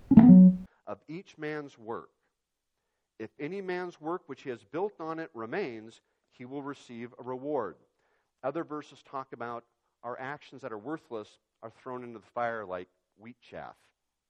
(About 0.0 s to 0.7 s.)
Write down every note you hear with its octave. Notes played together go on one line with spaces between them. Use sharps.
C#4
A3
B3
F#3